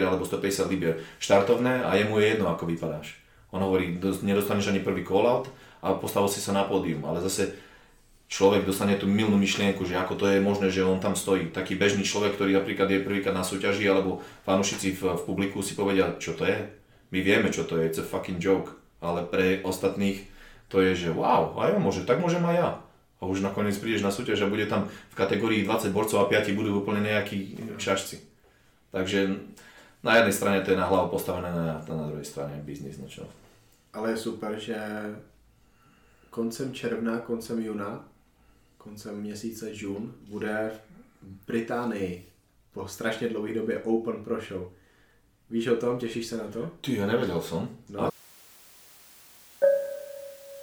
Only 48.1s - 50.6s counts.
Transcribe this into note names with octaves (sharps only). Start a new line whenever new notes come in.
C#5 D5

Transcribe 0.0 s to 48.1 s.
alebo 150 libier štartovné a jemu je jedno, ako vypadáš. On hovorí, nedostaneš ani prvý call-out a postavil si sa na pódium, ale zase človek dostane tú milnú myšlienku, že ako to je možné, že on tam stojí. Taký bežný človek, ktorý napríklad je prvýkrát na súťaži alebo fanúšici v, v publiku si povedia, čo to je. My vieme, čo to je, it's a fucking joke. Ale pre ostatných to je, že wow, aj on môže, tak môžem aj ja. A už nakoniec prídeš na súťaž a bude tam v kategórii 20 borcov a 5 budú úplne nejakí šašci. Takže na jednej strane to je na hlavu postavené, na, na druhej strane biznis, no čo. Ale je super, že koncem června, koncem juna, koncem měsíce June bude v Británii po strašně dlouhé době Open Pro Show. Víš o tom? Těšíš se na to? Ty, ja nevedel som. No, a